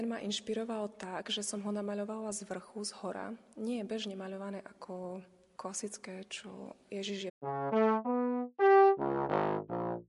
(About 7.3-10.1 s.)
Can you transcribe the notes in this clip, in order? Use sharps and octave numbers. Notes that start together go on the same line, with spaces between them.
C#3
A3
B3
G4
C#2
G#1
A#1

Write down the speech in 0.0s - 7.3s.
ma inšpiroval tak, že som ho namaľovala z vrchu, z hora. Nie je bežne maľované ako klasické, čo Ježiš